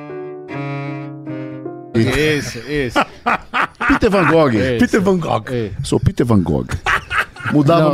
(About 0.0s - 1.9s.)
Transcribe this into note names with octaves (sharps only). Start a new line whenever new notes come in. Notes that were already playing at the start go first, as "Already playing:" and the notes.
Already playing: D3
F#4
C#3 D#4
D#4
C3 D#4
F4